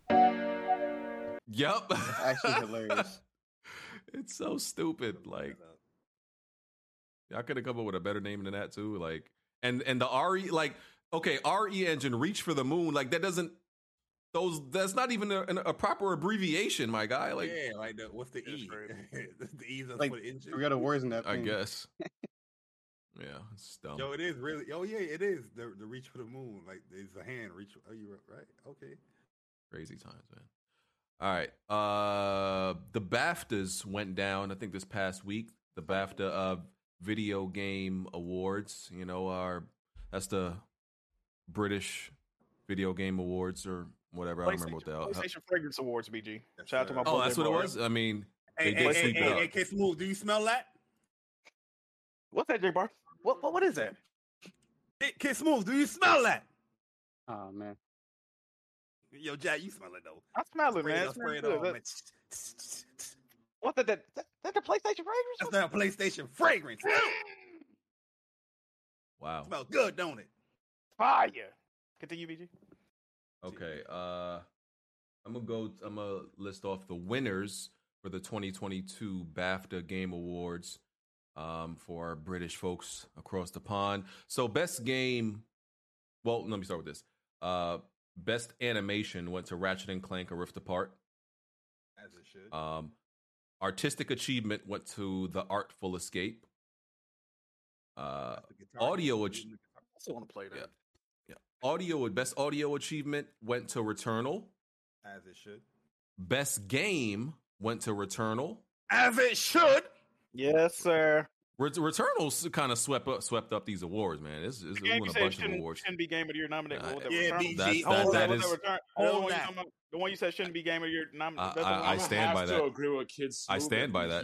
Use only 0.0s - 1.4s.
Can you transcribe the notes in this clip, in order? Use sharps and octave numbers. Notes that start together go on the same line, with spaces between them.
F#3 A#3 D4 F#5
F#5
D5